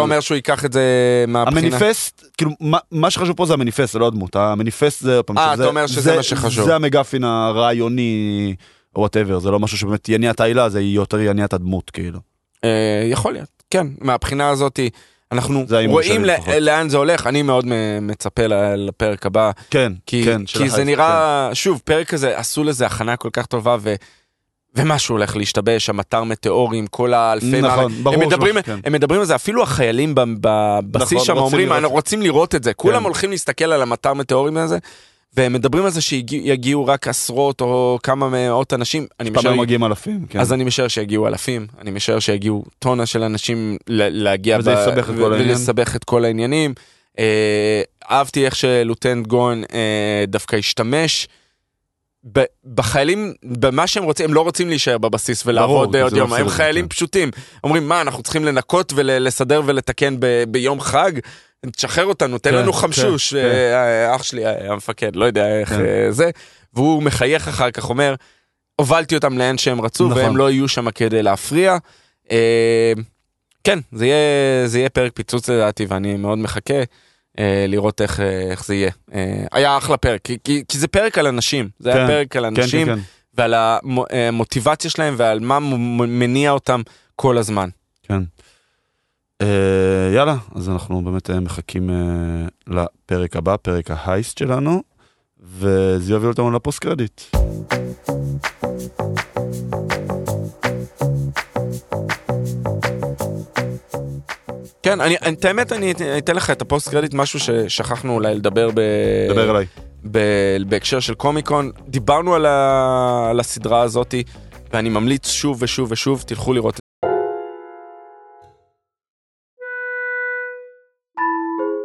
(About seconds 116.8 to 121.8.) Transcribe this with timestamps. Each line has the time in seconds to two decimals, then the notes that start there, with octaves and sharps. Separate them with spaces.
117.03 F4 F#4 G#4 A4 B4 F5
119.60 B4
121.17 E4 A5 B5 A6
121.58 G#4 C5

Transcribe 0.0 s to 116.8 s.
אתה אומר שהוא ייקח את זה מהבחינה... המניפסט, כאילו, מה- מה שחשוב פה זה המניפסט, זה לא הדמות, המניפסט זה, אה, שזה- אתה אומר שזה זה- מה שחשוב. זה ה MacGuffin הרעיוני, whatever, זה לא משהו שבאמת יניע את העלילה, זה יותר יניע את הדמות, כאילו. אה, יכול להיות, כן, מהבחינה הזאת אנחנו רואים. לאן זה הולך, אני מאוד מצפה לפרק הבא, כן, כי, כן, כי זה נראה, שוב, פרק כזה, עשו לזה הכנה כל כך טובה ו... ומשהו הולך להשתבש, המטר מטאורים, כל האלפי... נכון, מה- ברור הם מדברים, שמשהו, כן. הם מדברים על זה, אפילו החיילים ב- בבסיס נכון, שם אומרים, לראות. אנחנו רוצים לראות את זה, כולם כן. הולכים להסתכל על המטר מטאורים הזה, והם מדברים על זה שיגיעו רק עשרות או כמה מאות אנשים, אני משער, היו מגיעים אלפים, כן. אז אני משער שיגיעו אלפים, אני משער שיגיעו טונה של אנשים להגיע וזה יסבך את כל העניין. ולסבך את כל העניינים. אה, אהבתי איך שלוטנט גון אה, דווקא השתמש. בחיילים, במה שהם רוצים, הם לא רוצים להישאר בבסיס ולעבוד ברור, בעוד זה לא יום, הם חיילים כן. פשוטים. אומרים, מה, אנחנו צריכים לנקות ולסדר ולתקן ב- ביום חג? תשחרר אותנו, תן כן, לנו כן, חמשוש, כן. אה, אח שלי אה, המפקד, לא יודע איך. אה, זה. והוא מחייך אחר כך, אומר, הובלתי אותם לאן שהם רצו, נכון. והם לא יהיו שם כדי להפריע. כן, זה יהיה, זה יהיה פרק פיצוץ לדעתי, ואני מאוד מחכה אה, לראות איך, איך זה יהיה. אה, היה אחלה פרק, כי, כי, כי זה פרק על אנשים, זה היה פרק על אנשים, כן, כן. ועל המוטיבציה שלהם ועל מה מניע אותם כל הזמן. כן. אה, יאללה, אז אנחנו באמת אה, מחכים אה, לפרק הבא, פרק ההייסט שלנו, וזה יוביל אותנו לפוסט קרדיט. כן, אני, את האמת, אני אתן לך את ה post credit, משהו ששכחנו אולי לדבר ב... דבר אליי. ב- בהקשר של קומיקון, דיברנו על, ה... על הסדרה הזאתי, ואני ממליץ שוב ושוב ושוב, תלכו לראות